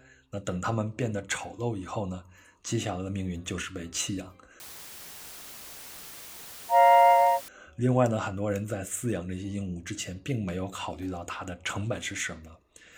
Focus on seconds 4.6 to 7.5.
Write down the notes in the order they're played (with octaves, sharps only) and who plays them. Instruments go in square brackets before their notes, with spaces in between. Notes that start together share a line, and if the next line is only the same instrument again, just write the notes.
[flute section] C#5 F5 A#5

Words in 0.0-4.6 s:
那等它们变得丑陋以后呢，接下来的命运就是被弃养。